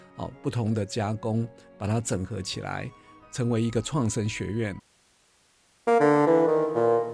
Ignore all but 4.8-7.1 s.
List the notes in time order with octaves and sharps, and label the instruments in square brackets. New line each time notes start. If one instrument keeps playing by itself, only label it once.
[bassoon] A#3
D3
E3
D#3
A#2